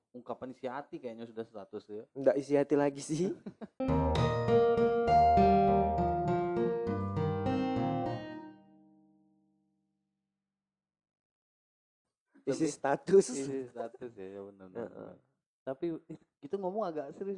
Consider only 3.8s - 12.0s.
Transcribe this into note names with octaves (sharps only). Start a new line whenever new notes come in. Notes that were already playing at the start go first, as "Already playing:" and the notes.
Already playing: C4
D#2
A#2 D#5
A#3
A#3
D#2 F5
G3
D#2
F3
F3
A#3
G2
D#3
C4
A#2
D#4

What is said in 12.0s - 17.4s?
isi status. Isi status ya, ya benar benar. Tapi kita ngomong agak serius